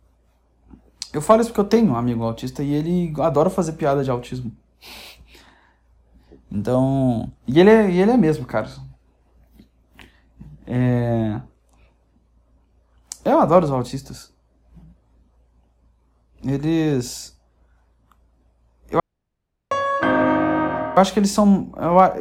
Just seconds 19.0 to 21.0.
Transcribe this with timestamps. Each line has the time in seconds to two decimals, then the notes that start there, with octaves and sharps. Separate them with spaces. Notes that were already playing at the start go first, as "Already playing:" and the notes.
19.71 C#5
20.02 D#1 G#1 D#4 G6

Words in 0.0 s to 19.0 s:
Eu falo isso porque eu tenho um amigo autista e ele adora fazer piada de autismo. Então. E ele é, e ele é mesmo, cara. É... Eu adoro os autistas. Eles. Eu